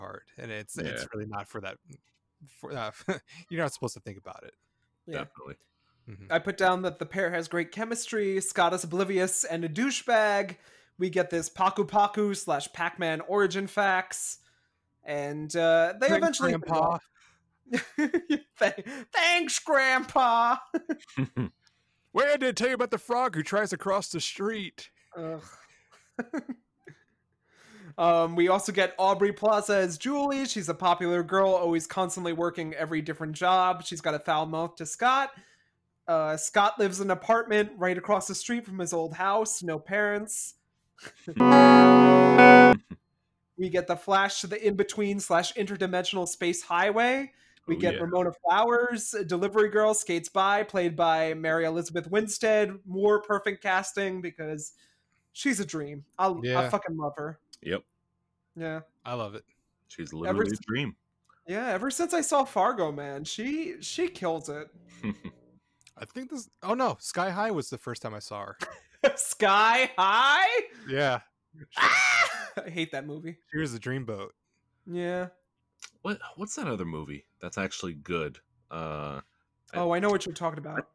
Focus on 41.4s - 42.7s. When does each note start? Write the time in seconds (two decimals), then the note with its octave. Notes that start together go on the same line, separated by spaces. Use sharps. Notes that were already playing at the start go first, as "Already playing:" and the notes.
Already playing: C#3 F#3 B3
41.49 C#4
42.38 B3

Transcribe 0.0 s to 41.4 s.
hard, and it's it's really not for that. For uh, you're not supposed to think about it. Yeah. Definitely. Mhm. I put down that the pair has great chemistry. Scott is oblivious and a douchebag. We get this Paku Paku slash Pac Man origin facts. And uh, they Thanks, eventually. Grandpa. Thanks, Grandpa. Where did I tell you about the frog who tries to cross the street? Ugh. um, we also get Aubrey Plaza as Julie. She's a popular girl, always constantly working every different job. She's got a foul mouth to Scott. Uh, Scott lives in an apartment right across the street from his old house, no parents.